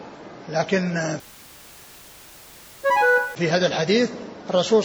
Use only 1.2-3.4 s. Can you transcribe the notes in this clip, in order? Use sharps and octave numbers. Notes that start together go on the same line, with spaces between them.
C#5
B5
G#5
B4